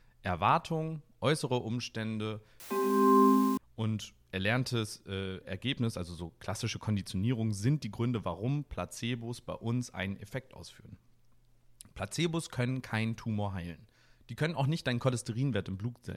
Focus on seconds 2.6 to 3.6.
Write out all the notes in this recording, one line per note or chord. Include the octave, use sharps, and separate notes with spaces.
G#3 C4 G4 C6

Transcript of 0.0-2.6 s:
Erwartung, äußere Umstände